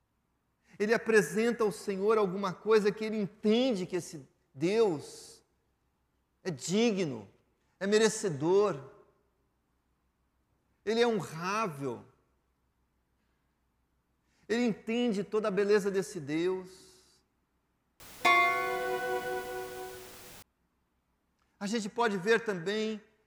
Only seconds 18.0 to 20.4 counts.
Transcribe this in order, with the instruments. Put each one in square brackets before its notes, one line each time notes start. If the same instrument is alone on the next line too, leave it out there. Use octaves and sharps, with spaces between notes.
[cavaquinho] F4 C#6 [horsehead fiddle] F#4 B4